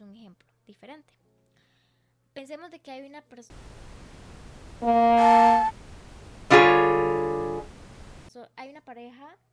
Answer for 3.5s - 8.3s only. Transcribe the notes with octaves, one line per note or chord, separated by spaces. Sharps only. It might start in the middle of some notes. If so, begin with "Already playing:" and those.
A#3
A5
D3 G3 F4 G4 G#4 C#5